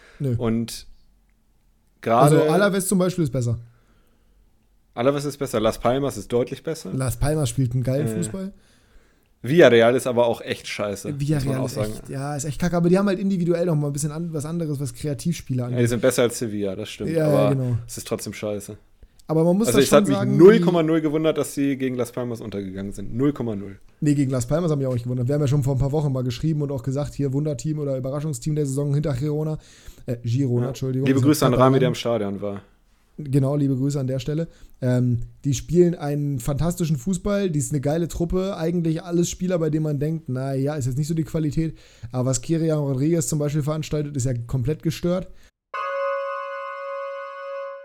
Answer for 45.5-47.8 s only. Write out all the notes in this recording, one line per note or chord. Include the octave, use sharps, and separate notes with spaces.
C#5 C6 D#6 F#6 E7